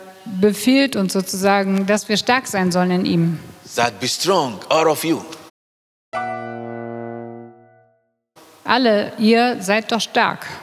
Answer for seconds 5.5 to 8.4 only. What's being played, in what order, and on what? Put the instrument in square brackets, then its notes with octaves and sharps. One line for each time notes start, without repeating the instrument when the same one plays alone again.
[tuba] A#2 [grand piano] E5 F#5 D6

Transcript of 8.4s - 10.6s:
Alle, ihr seid doch stark